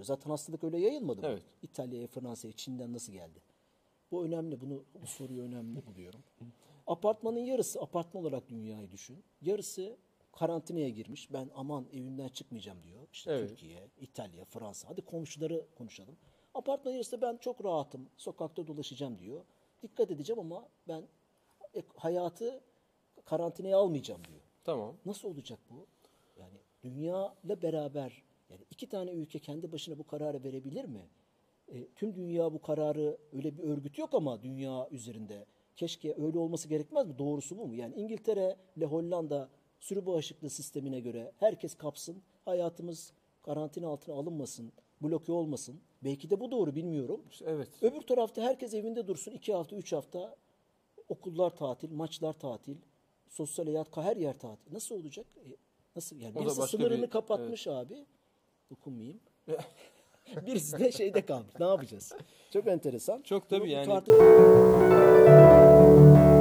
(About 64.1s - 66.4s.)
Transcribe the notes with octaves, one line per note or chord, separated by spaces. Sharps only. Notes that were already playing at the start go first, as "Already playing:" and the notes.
Already playing: B2 A4
B1 F#4
F#3
B2
B1
F#4
B1 A4
B4 D5
F#3
D5
D3 E5
E4
D2
D4
D2
F#3
D3
D2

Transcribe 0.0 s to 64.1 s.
Zaten hastalık öyle yayılmadı mı? Evet. İtalya'ya, Fransa'ya, Çin'den nasıl geldi? Bu önemli. Bunu bu soruyu önemli buluyorum. Apartmanın yarısı apartman olarak dünyayı düşün. Yarısı karantinaya girmiş. Ben aman evimden çıkmayacağım diyor. İşte Evet. Türkiye, İtalya, Fransa. Hadi komşuları konuşalım. Apartman yarısı ben çok rahatım. Sokakta dolaşacağım diyor. Dikkat edeceğim ama ben hayatı karantinaya almayacağım diyor. Tamam. Nasıl olacak bu? Yani dünya ile beraber yani iki tane ülke kendi başına bu kararı verebilir mi? E, tüm dünya bu kararı öyle bir örgüt yok ama dünya üzerinde. Keşke öyle olması gerekmez mi? Doğrusu bu mu? Yani İngiltere ile Hollanda sürü bağışıklığı sistemine göre herkes kapsın. Hayatımız karantina altına alınmasın, bloke olmasın. Belki de bu doğru bilmiyorum. Evet. Öbür tarafta herkes evinde dursun. iki hafta, üç hafta okullar tatil, maçlar tatil, sosyal hayat, her yer tatil. Nasıl olacak? E, nasıl yani? O Birisi sınırını bir- kapatmış abi. Dokunmayayım. Birisi de şeyde kalmış. Ne yapacağız? Çok enteresan. Çok tabii Bunu- yani bir